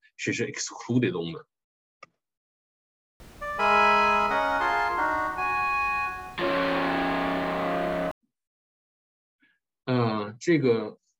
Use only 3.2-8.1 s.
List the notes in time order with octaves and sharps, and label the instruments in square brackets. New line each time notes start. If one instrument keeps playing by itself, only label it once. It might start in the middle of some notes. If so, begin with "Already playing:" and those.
[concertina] D5
G#3 G#4 A#4 E5 G#5 B5
C#4 A#4 D#5 F#5
F4 G#4 A#4 A5 C6
D4 D#4 F#4
F#4 G#5
[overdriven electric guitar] F3 C#4